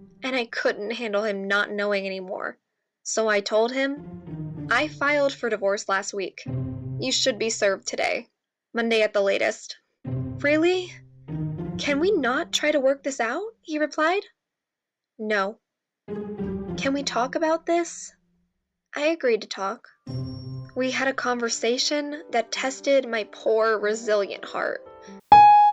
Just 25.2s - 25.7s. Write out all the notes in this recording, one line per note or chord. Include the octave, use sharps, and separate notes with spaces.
G#5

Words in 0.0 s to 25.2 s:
and I couldn't handle him not knowing anymore. So I told him, I filed for divorce last week. You should be served today, Monday at the latest. Really? Can we not try to work this out? He replied. No. Can we talk about this? I agreed to talk. We had a conversation that tested my poor, resilient heart.